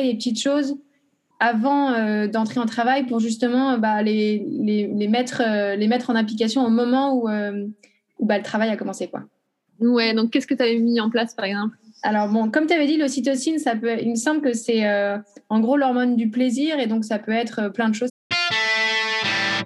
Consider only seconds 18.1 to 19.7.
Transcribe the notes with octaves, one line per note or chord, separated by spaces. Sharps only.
F4
A3
A2 G3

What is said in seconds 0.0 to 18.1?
les petites choses avant euh, d'entrer en travail pour justement bah, les, les, les, mettre, euh, les mettre en application au moment où, euh, où bah, le travail a commencé. Quoi. Ouais, donc qu'est-ce que tu avais mis en place par exemple? Alors bon, comme tu avais dit, l'ocytocine, ça peut, il me semble que c'est en gros l'hormone du plaisir et donc ça peut être plein de choses.